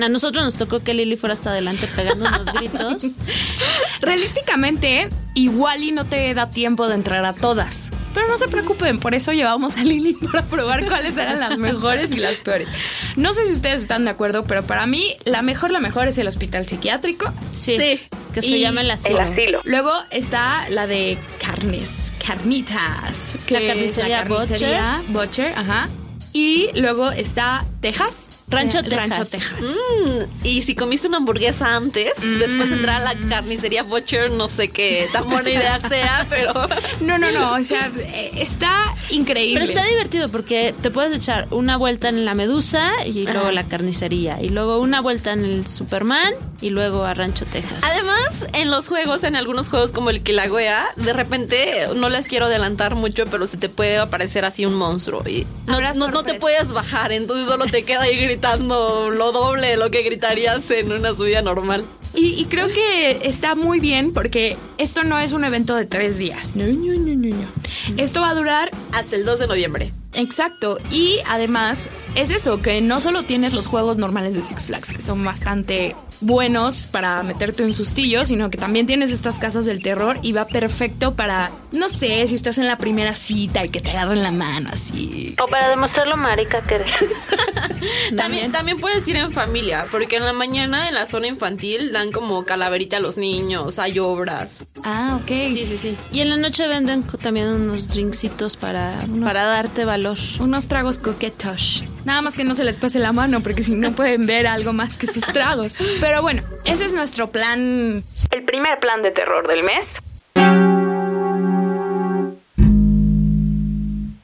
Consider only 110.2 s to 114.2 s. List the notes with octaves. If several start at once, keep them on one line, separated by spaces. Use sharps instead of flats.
F#3 C#4 F#4 G4
G#1 D#3